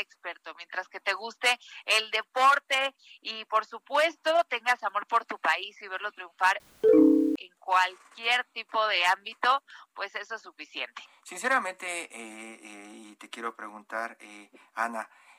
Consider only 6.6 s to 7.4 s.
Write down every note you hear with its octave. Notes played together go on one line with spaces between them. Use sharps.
C#4 D#4 A4 B4